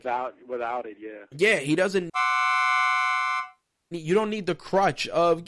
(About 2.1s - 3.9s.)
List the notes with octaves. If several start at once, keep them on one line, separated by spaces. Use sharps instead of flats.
F#5 C6 D6 E6